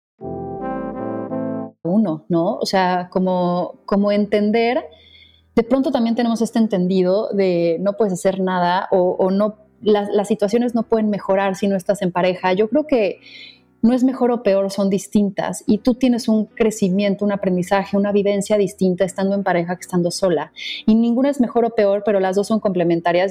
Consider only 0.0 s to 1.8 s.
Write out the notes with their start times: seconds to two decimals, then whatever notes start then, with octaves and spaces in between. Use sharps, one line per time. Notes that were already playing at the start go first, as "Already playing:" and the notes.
0.20 F2 C3 E3 A3 G4
0.56 A1 A2 G3 C4
0.92 A2 G3 C4
1.28 A2 E3 A3 C4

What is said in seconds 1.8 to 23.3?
uno, ¿no? O sea, como, como entender, de pronto también tenemos este entendido de no puedes hacer nada o, no, las situaciones no pueden mejorar si no estás en pareja. Yo creo que no es mejor o peor, son distintas y tú tienes un crecimiento, un aprendizaje, una vivencia distinta estando en pareja que estando sola. Y ninguna es mejor o peor, pero las dos son complementarias